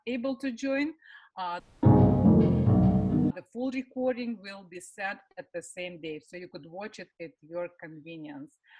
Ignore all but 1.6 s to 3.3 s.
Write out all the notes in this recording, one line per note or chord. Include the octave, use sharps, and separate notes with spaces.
B1 B2 G#3 C4 D#4
F1 F2 D#3
B1 B2 G3 B3
D#3 G3 B3 D4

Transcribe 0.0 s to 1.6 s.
able to join, uh,